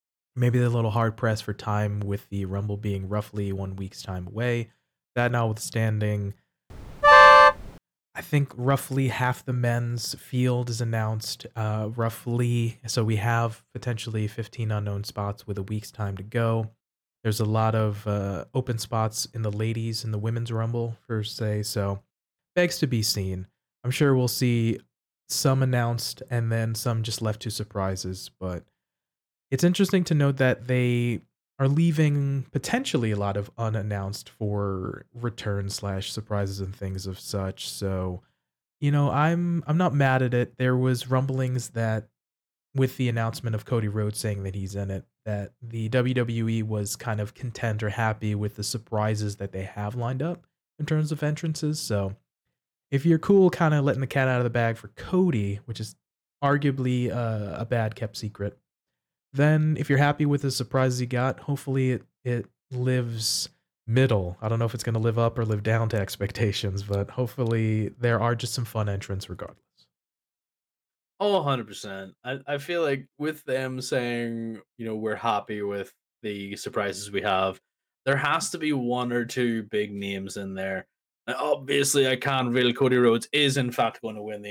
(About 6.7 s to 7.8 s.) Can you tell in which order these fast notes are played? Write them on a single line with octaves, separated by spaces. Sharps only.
D5 A5 C5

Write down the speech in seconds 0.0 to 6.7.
Maybe they're a little hard pressed for time with the Rumble being roughly one week's time away. That notwithstanding,